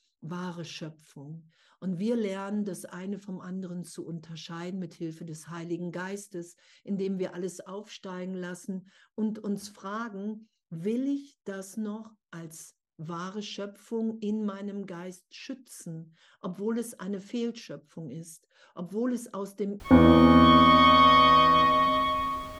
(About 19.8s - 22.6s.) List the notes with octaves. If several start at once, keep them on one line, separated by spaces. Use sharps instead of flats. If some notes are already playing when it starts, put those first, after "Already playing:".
E2 C4 D#5 C#6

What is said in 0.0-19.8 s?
wahre Schöpfung. Und wir lernen, das eine vom anderen zu unterscheiden mit Hilfe des Heiligen Geistes, indem wir alles aufsteigen lassen und uns fragen, will ich das noch als wahre Schöpfung in meinem Geist schützen, obwohl es eine Fehlschöpfung ist, obwohl es aus dem